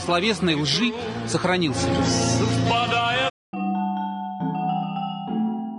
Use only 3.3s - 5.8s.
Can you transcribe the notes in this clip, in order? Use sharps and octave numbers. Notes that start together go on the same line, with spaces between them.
G3 D4 F#5
A5
A5
E3 G3 C4 A5
F#5
G5
F#5
G5
F#3 A3 C4